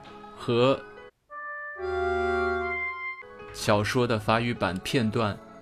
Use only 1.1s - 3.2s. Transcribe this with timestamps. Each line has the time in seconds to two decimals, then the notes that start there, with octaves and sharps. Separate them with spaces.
1.31 D5
1.77 D#2 F#4 G4 F5
2.61 C6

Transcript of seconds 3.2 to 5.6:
小说的法语版片段